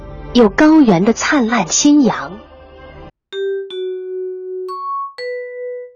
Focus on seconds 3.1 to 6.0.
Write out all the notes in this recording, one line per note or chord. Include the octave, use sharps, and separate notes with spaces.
G4
F#4
C#6
B4